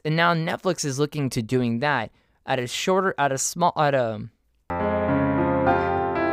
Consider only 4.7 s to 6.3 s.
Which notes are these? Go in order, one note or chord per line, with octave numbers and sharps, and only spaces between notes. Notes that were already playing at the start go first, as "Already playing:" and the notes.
Already playing: F2
G#3
C#3
F3
F2 F4 G4
F2
E4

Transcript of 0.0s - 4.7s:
And now Netflix is looking to doing that at a shorter at a small at a